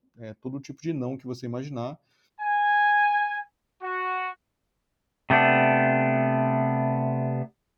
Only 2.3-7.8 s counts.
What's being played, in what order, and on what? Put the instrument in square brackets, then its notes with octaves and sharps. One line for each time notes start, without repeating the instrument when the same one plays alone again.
[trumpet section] G#5
F#4
[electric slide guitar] C3 A3 B3 D4